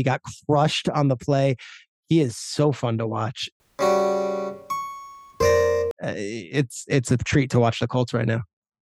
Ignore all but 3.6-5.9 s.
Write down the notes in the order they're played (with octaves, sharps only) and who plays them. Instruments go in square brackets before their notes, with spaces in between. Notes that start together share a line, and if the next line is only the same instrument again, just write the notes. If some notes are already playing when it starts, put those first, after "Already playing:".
[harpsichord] C#3 G3 F#4
C#6
[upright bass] F2 F4 [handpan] A#4 [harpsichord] C5 D5 A#5